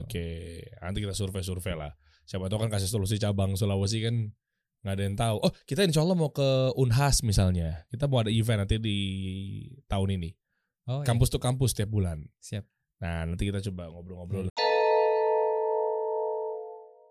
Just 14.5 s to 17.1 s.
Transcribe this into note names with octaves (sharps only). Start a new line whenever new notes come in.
A4 B4 D#5 F5 A5 A#5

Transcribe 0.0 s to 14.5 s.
oke. Nanti kita survei-survei lah. Siapa tahu kan kasih solusi cabang Sulawesi kan nggak ada yang tahu. Oh, kita insya Allah mau ke Unhas misalnya. Kita mau ada event nanti di tahun ini. Oh, iya. Kampus tuh kampus tiap bulan. siap. Nah, nanti kita coba ngobrol-ngobrol Iya.